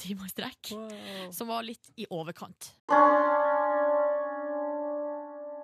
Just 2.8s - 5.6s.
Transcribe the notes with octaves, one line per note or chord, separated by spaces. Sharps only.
C#4 D4 C6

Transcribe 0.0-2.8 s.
timer i strekk. Som var litt i overkant,